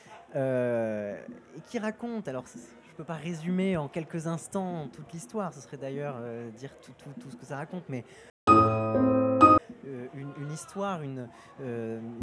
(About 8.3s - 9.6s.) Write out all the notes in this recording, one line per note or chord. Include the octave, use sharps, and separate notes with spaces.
A2 D#6
C4
D#4 D#6